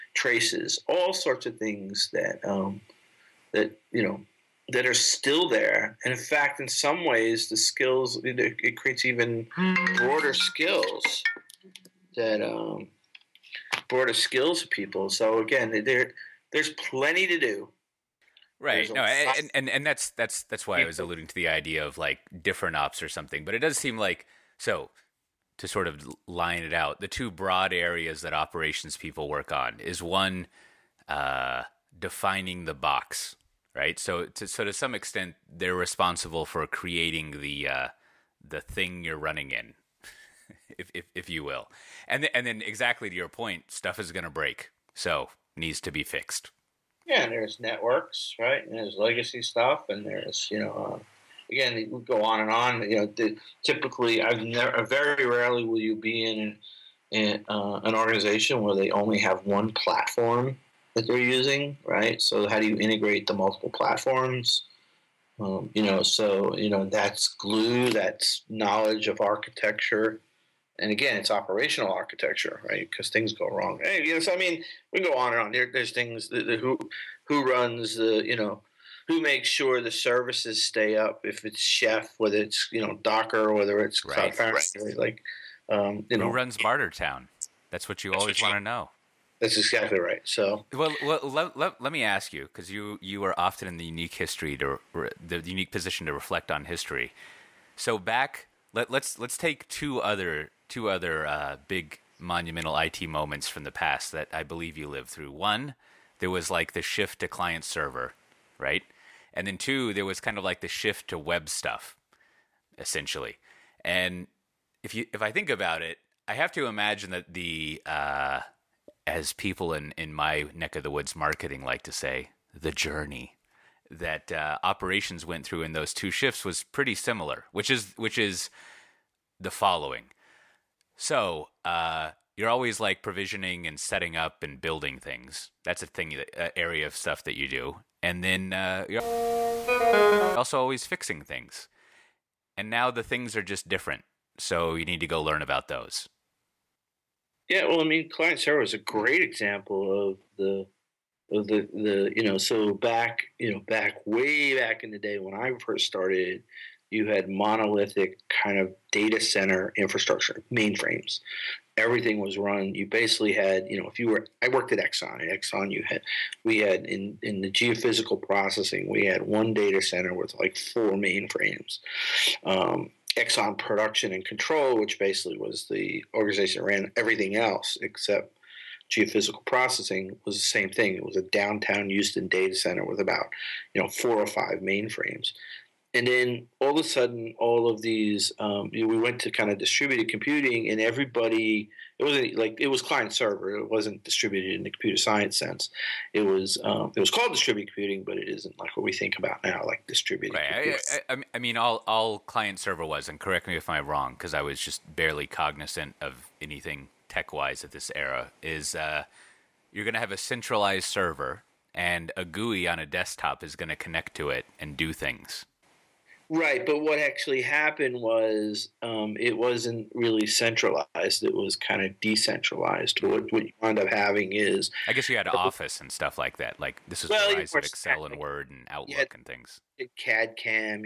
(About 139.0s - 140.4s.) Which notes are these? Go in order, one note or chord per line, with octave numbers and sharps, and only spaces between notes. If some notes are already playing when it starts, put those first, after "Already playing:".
Already playing: A#3
B3
A#3
G#3
G#3
F#3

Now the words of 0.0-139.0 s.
traces, all sorts of things that um, that you know that are still there. And in fact, in some ways, the skills it, it creates even broader skills that um, broader skills of people. So again, there there's plenty to do. Right. No, and, and and that's that's that's why I was alluding to the idea of like different ops or something. But it does seem like so to sort of line it out, the two broad areas that operations people work on is one uh, defining the box, right? So to so to some extent, they're responsible for creating the uh, the thing you're running in, if, if if you will, and th- and then exactly to your point, stuff is going to break, so needs to be fixed. Yeah, and there's networks, right? And there's legacy stuff, and there's you know, uh, again, we go on and on. You know, the, typically, I've never, very rarely will you be in, in uh, an organization where they only have one platform that they're using, right? So how do you integrate the multiple platforms? Um, you know, so you know that's glue, that's knowledge of architecture, and again, it's operational architecture, right? Because things go wrong. Hey, you know, so I mean, we go on and on. There, there's things that, that who who runs the, you know, who makes sure the services stay up. If it's Chef, whether it's you know Docker, whether it's Right. Cloud Foundry, like um, you know, Who runs Bartertown? That's what you always want to know. that's exactly right. So Well, well let, let, let me ask you, because you, you are often in the unique history to re- the unique position to reflect on history. So back, let, let's let's take two other two other uh, big monumental IT moments from the past that I believe you lived through. One, there was like the shift to client server, right? And then two, there was kind of like the shift to web stuff, essentially. And if you if I think about it, I have to imagine that the uh, as people in in my neck of the woods marketing like to say, the journey that uh, operations went through in those two shifts was pretty similar, which is which is the following. So uh, you're always like provisioning and setting up and building things. That's a thing, that, uh, area of stuff that you do, and then uh, you're